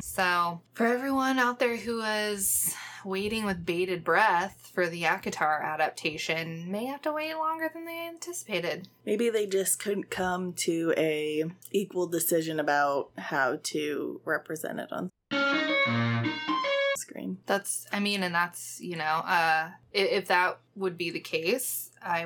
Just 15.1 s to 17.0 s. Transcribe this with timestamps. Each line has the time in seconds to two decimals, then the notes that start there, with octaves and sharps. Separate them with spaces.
15.33 C#4
15.53 D#4
15.69 C#5
15.87 A#2
16.25 D#4
16.49 C6
16.64 C#5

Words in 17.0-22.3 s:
screen. That's, I mean, and that's, you know, uh, if, that would be the case, I